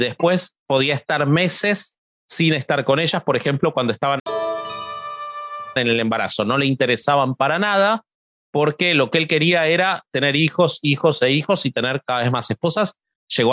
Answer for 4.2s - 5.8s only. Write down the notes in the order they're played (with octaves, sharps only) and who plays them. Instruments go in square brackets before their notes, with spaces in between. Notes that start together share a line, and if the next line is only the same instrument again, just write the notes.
[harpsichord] E4 A4 [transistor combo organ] D5
[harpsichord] B5 D#6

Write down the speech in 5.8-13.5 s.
en el embarazo. No le interesaban para nada porque lo que él quería era tener hijos, hijos e hijos y tener cada vez más esposas. Llegó